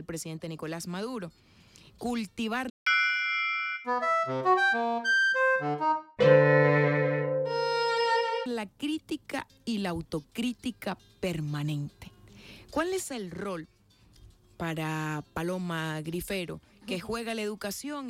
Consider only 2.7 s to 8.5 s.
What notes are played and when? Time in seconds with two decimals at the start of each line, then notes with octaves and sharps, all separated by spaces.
2.86 E6 F#6 C7 D7
3.86 B3
4.02 E5
4.27 C3
4.45 F#4
4.57 G5
4.73 A#3
5.04 G6
5.35 C5
5.61 D3
5.80 D#4
6.20 D3 B4 C5
7.46 A#4